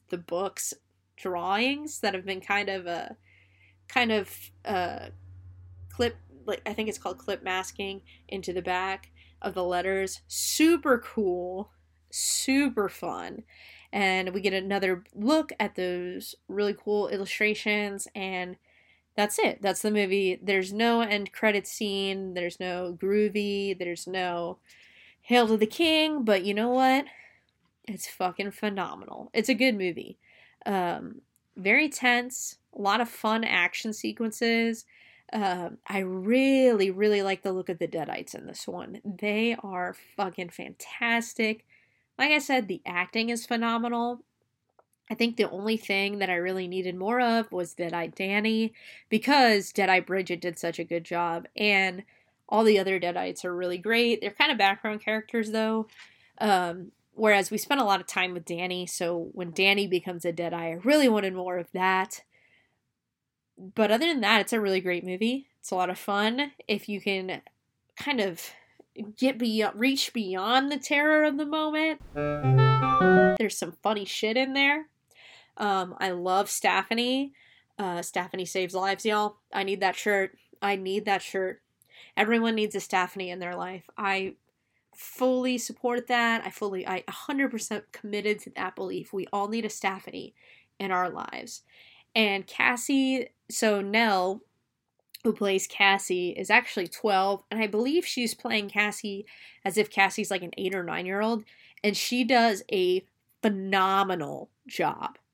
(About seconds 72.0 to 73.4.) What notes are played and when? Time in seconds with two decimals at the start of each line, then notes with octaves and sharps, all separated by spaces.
72.16 D3
72.43 C3 C4
72.57 A4
72.82 C4 D6
73.01 F#3 F#4
73.17 D#5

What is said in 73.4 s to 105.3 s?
There's some funny shit in there. Um, I love Stephanie. Uh, Stephanie saves lives, y'all. I need that shirt. I need that shirt. Everyone needs a Stephanie in their life. I fully support that. I fully, I 100% committed to that belief. We all need a Stephanie in our lives. And Cassie, so Nell, who plays Cassie, is actually 12, and I believe she's playing Cassie as if Cassie's like an eight or nine year old, and she does a phenomenal job.